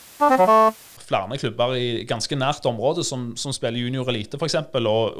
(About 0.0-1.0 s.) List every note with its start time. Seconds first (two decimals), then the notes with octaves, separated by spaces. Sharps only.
0.21 D4
0.30 C4
0.38 F#3
0.47 A3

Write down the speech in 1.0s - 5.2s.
flere klubber i ganske nært område, som, som spiller junior elite f.eks., og,